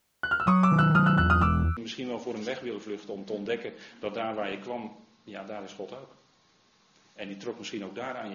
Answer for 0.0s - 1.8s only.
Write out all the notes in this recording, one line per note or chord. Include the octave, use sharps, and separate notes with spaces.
F#6
F6
E6
F#3 C#6 D#6
D6 E6
D#3
E6 F#6
F#3 D#6 F6
E6 F#6
E2 E6 F#6
D#6 F6
E1 D6 E6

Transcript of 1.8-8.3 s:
misschien wel voor een weg willen vluchten om te ontdekken dat daar waar je kwam, ja, daar is God ook. En die trok misschien ook daar aan